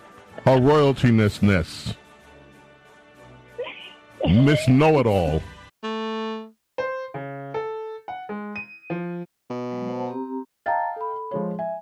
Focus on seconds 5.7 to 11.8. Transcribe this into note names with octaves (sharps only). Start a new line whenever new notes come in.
A3
C5
C#3
A4
F#5
G#3
D#7
F3
B2
F#3 G#3
C5 F#5 A5
C4 G4 A#5
D#5 F5 G5 A5 A#5 A6
A4 B5
F3 G#3 C#5
E5 G#5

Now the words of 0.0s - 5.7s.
Her Royaltynessness, Miss Know It All.